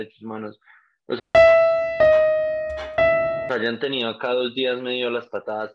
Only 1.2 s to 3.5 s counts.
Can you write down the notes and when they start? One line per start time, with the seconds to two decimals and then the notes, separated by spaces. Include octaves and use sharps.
1.35 E5
2.00 D#5
2.98 E5